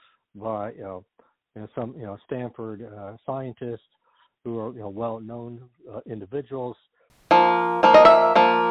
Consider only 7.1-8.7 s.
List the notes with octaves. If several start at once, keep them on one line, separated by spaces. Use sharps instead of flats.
F3 A#3
F3 A#3
D#5
E5
F3 A#3